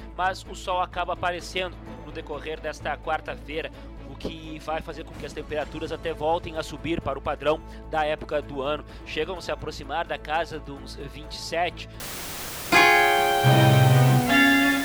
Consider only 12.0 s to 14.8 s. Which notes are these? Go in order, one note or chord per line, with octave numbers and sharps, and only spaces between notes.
F4 G#4 C#5 G5
C2 A2 C3 D#5
B3
C#4 F5 A6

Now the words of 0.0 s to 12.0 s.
mas o sol acaba aparecendo no decorrer desta quarta-feira que vai fazer com que as temperaturas até voltem a subir para o padrão da época do ano. Chegam a se aproximar da casa uns 27